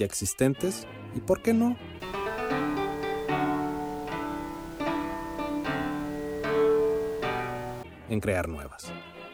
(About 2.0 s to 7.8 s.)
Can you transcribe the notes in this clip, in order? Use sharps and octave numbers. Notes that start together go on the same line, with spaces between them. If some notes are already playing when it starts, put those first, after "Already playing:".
F#3
G3
A3
B3
F#2 D3 C4
G4
G4
F#2 D3 F#4
G2 E3
D4
G2 E3 E4
D4
F#2 D3 C4
F#2 D3 A3
E2 B2 G3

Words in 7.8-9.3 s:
en crear nuevas.